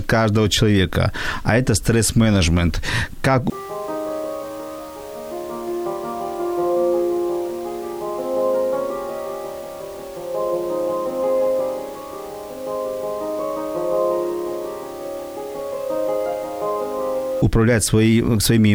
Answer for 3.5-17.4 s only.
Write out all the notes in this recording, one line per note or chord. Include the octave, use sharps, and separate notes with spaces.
G4
G#3
D#4
C#5
C#5
D#4
A#4
F5
G#4
A#3
F4
A#3
F4
G3
A#3
G3
F4
F3
A#3
G#4
F4
G3
A#3
G#4
G4
G#3
C4
G#3
A#4
C#4
G4
D#5
G4
G3
C#4
G3
C#4
F3
G#3
F3
D#4
G#3
C4
G#4
G#4
G3
C#4
C#5
G4
G#3
C4
G#3
G4
G#3
D#4
C#5
D#4
F3
G#3
A#4
A#4
C#4
G4
C#4
C#5
C#4
G#4
C#4
C5
D#4
G#4
F5
D#4
G#3
C4
G4
C5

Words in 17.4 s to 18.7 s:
управлять свои, своими